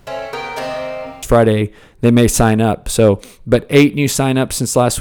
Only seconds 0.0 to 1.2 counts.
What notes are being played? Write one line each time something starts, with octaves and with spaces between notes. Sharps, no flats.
A3 C4 C#4
B3 A#4 G5
C3 D#3 A#3 C4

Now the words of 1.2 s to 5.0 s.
Friday, they may sign up. So, but eight new signups since last